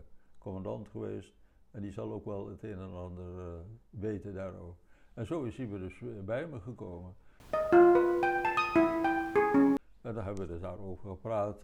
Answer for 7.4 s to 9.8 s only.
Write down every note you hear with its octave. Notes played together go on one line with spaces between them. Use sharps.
D#5
F4
B4
G5
A5
D#6
E4
G5
G#4
C#4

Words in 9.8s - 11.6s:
En daar hebben we dus daarover gepraat.